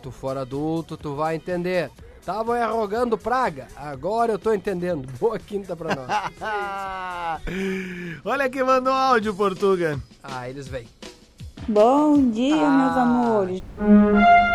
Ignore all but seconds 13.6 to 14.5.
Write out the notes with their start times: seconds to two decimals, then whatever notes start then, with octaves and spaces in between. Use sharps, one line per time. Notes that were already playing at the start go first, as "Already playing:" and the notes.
13.82 G#3
14.17 F5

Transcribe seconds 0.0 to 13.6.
tu for adulto, tu vai entender. Estavam arrogando praga, agora eu tô entendendo. Boa quinta pra nós. Olha que mandou áudio, Portuga. Ah, eles vêm. Bom dia, Ah, meus amores.